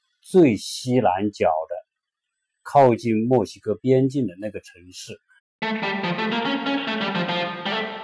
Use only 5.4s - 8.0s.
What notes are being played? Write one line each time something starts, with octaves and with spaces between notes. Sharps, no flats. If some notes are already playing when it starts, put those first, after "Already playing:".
A3
G3
F3
A3
A#3
C#4
C#4
A3
G3
F3
F3
G3
A3